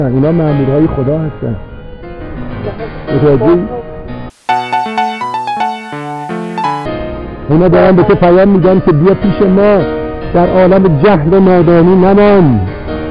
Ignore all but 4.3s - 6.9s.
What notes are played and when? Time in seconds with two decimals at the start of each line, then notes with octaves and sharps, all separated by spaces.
4.49 B2 F#5 A5
4.73 F#5 A5
4.86 A3
4.98 F#5 A5
5.21 B2 B5
5.34 A5
5.47 G#5
5.56 A3 F#5 A5
5.92 D3
6.29 F3 A3
6.58 A5
6.64 D3 G#5 B5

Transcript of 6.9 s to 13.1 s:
اینا دارن به تو پیام میدن که بیا پیش ما. در عالم جهل و نادانی نمان